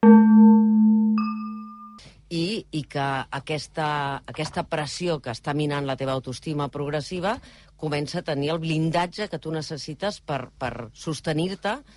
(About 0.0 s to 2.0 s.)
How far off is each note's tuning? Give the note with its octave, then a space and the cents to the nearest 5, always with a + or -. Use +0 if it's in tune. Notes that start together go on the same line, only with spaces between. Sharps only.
A3 -35
D6 +40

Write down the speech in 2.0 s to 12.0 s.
I, i que aquesta, aquesta pressió que està minant la teva autoestima progressiva comença a tenir el blindatge que tu necessites per, per sostenir-te